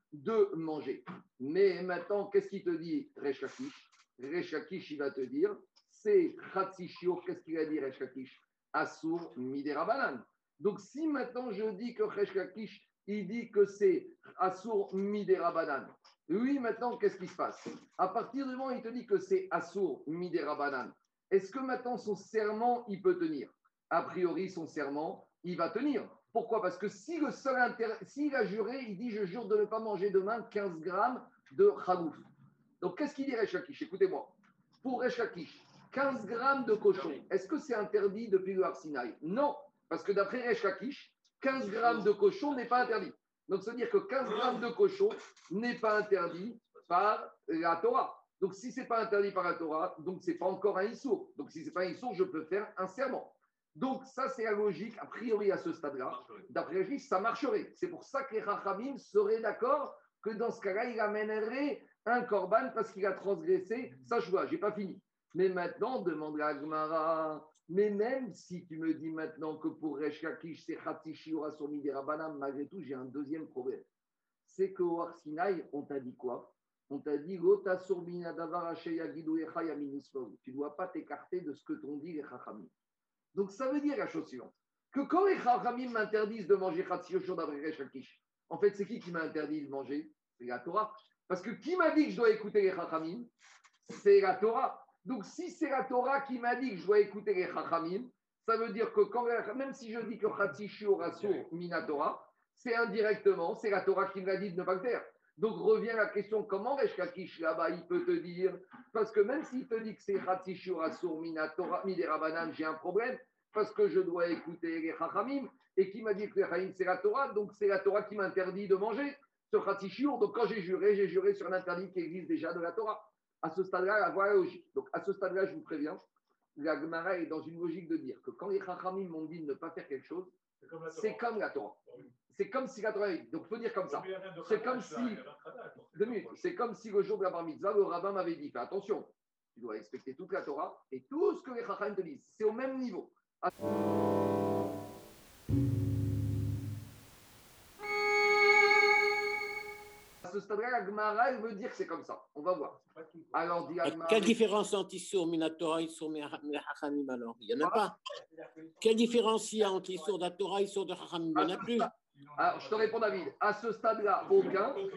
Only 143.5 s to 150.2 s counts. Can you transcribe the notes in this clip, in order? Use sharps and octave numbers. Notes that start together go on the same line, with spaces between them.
G#2 D3 E3 G3 A3
D2 G#2 B2 C#4
G#4 C#7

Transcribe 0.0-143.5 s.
de manger. Mais maintenant, qu'est-ce qu'il te dit, Rechakish Rechakish, il va te dire, c'est Khatsishio, qu'est-ce qu'il a dit, Rechakish Asur Miderabanan. Donc, si maintenant je dis que Rechakish, il dit que c'est Asur Miderabanan, oui, maintenant, qu'est-ce qui se passe? À partir du moment où il te dit que c'est Asur Miderabanan, est-ce que maintenant son serment, il peut tenir? A priori, son serment, il va tenir. Pourquoi? Parce que si le seul s'il a juré, il dit Je jure de ne pas manger demain 15 grammes de chagouf. Donc, qu'est-ce qu'il dit Rechakish Écoutez-moi. Pour Rechakish, 15 grammes de cochon, est-ce que c'est interdit depuis le Arsinaï Non, parce que d'après Rechakish, 15 grammes de cochon n'est pas interdit. Donc, ça veut dire que 15 grammes de cochon n'est pas interdit par la Torah. Donc, si ce n'est pas interdit par la Torah, donc ce n'est pas encore un issour. Donc, si ce n'est pas un issour, je peux faire un serment. Donc, ça, c'est la logique, a priori, à ce stade-là. D'après la ça marcherait. C'est pour ça que les Rachamim seraient d'accord que dans ce cas-là, il amènerait un korban parce qu'il a transgressé sa choix. J'ai pas fini. Mais maintenant, demande la Gemara, mais même si tu me dis maintenant que pour Resh Lakish, c'est Khatishi Rabbanam, malgré tout, j'ai un deuxième problème. C'est qu'au Arsinaï, on t'a dit quoi? On t'a dit Tu ne dois pas t'écarter de ce que t'ont dit les Chachamim. Donc ça veut dire la chose suivante que quand les Chachamim m'interdisent de manger Khatsi Resh Lakish, en fait, c'est qui qui m'a interdit de manger? C'est la Torah. Parce que qui m'a dit que je dois écouter les Chachamim? C'est la Torah. Donc, si c'est la Torah qui m'a dit que je dois écouter les Chachamim, ça veut dire que quand, même si je dis que Khatsishu Rasour Minatora, c'est indirectement, c'est la Torah qui m'a dit de ne pas le faire. Donc revient la question comment Reshkakish là-bas il peut te dire? Parce que même s'il te dit que c'est Khatsishu Rasour Minatora, j'ai un problème, parce que je dois écouter les Chachamim, et qui m'a dit que les Chachamim c'est la Torah, donc c'est la Torah qui m'interdit de manger ce Khatsishu. Donc quand j'ai juré, j'ai juré sur l'interdit qui existe déjà de la Torah. À ce stade-là, la voie logique. Donc, à ce stade-là, je vous préviens, la Gemara est dans une logique de dire que quand les Chachamim m'ont dit de ne pas faire quelque chose, c'est comme la Torah. C'est comme si la Torah. Donc, il faut dire comme ça. C'est comme si. C'est comme si le jour de la bar mitzvah, le rabbin m'avait dit fais attention, tu dois respecter toute la Torah et tout ce que les Chachamim te disent. C'est au même niveau. À